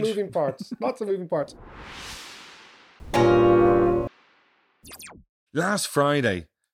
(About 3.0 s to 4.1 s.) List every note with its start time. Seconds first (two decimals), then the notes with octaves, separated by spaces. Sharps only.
3.14 G2 A#2 C#4 F4 A#4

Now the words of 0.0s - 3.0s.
of moving parts, lots of moving parts.